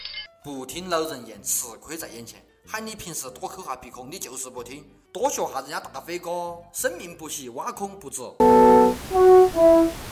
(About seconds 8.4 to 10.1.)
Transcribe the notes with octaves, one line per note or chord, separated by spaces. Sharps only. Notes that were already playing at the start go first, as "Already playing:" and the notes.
Already playing: B2 F#3 B3 A4
F#4
E4